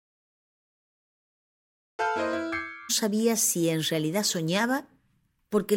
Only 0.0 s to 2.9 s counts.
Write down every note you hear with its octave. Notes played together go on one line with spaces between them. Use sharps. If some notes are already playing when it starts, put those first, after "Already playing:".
A4 B4 F5 A5 F6 G6
A#3 E4 B4 C5 D#5
E4
D6 E6 G6 G#6 C7 C#7